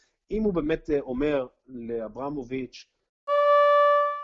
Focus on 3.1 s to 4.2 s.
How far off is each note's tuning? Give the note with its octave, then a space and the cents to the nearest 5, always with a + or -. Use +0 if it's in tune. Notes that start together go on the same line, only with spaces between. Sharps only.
D5 -20